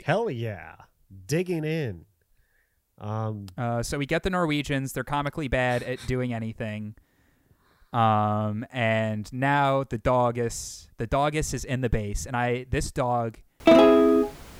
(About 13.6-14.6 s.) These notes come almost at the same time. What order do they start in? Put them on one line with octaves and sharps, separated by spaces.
E4 B3 C4 G#4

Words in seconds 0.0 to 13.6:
Hell yeah. Digging in. Um, Uh, so we get the Norwegians. They're comically bad at doing anything. Um, and now the doggus, the doggus is in the base, and I this dog